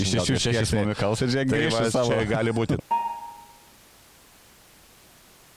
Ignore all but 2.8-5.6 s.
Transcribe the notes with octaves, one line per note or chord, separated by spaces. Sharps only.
G#5 A#5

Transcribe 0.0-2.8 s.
Iš šešių šešis Mikals ir žiūrėk, tai va, savo. gali būti.